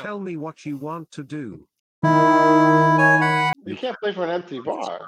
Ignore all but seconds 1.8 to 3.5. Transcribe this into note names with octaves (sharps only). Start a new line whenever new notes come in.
D#3 E4
C#5 G#5
F#5 B5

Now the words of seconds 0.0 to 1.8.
Tell me what you want to do.